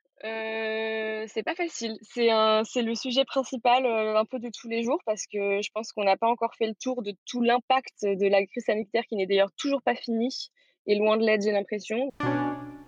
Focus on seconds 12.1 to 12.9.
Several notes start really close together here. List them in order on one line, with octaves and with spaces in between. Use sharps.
D4 B2 C#4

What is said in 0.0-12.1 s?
euh, c'est pas facile. C'est un, c'est le sujet principal euh, un peu de tous les jours parce que je pense qu'on n'a pas encore fait le tour de tout l'impact de la crise sanitaire qui n'est d'ailleurs toujours pas fini et loin de l'être, j'ai l'impression.